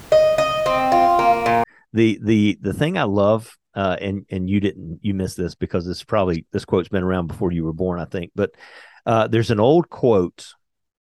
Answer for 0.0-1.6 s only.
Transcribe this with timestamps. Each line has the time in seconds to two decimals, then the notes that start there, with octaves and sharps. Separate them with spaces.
0.12 D#5
0.38 D#5
0.66 C4
0.92 F4
1.19 A#3
1.46 A#2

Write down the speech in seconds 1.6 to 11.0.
the the the thing I love, uh, and and you didn't you missed this because this probably this quote's been around before you were born, I think. But uh, there's an old quote,